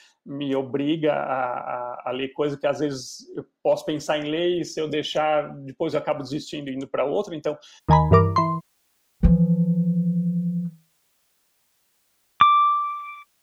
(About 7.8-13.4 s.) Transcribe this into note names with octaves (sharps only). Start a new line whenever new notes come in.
D#2 D#3 G#5 A#5 B5
G2 E3 A#4 D6
E3 C6
E3 F3
D6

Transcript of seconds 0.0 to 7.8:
me obriga a, a, a ler coisas que às vezes eu posso pensar em ler e se eu deixar, depois eu acabo desistindo e indo para outra, então